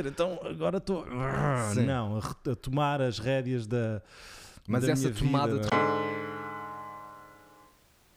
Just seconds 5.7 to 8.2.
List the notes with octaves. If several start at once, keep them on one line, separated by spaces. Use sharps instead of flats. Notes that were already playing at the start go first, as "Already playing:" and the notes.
G#2 D3